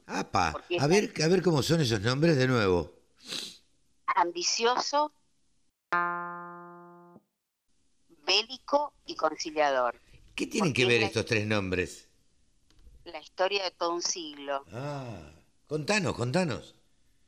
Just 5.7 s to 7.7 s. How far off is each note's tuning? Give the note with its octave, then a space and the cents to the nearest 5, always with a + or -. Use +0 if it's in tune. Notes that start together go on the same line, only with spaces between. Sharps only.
F3 -10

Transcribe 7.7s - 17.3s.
bélico y conciliador. ¿Qué tienen Porque que ver es estos tres nombres? La historia de todo un siglo. Ah, contanos, contanos.